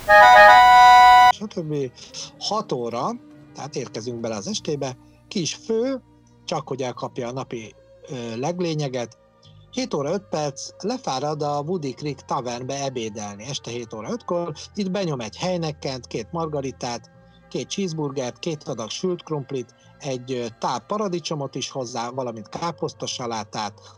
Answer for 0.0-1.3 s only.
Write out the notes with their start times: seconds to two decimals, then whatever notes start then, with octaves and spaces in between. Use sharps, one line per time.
0.09 D#5 G#5
0.21 F#5 B5
0.35 D#5 G#5
0.48 F#5 B5